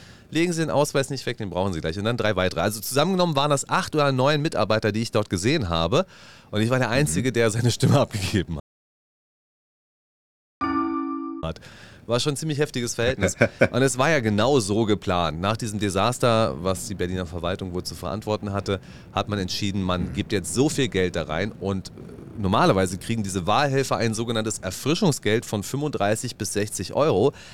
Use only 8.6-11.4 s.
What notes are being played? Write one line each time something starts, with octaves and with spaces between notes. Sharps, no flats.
C#4 E4 D6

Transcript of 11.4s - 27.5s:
hat. War schon ein ziemlich heftiges Verhältnis. Und es war ja genau so geplant. Nach diesem Desaster, was die Berliner Verwaltung wohl zu verantworten hatte, hat man entschieden, man gibt jetzt so viel Geld da rein und normalerweise kriegen diese Wahlhelfer ein sogenanntes Erfrischungsgeld von 35 bis 60 Euro.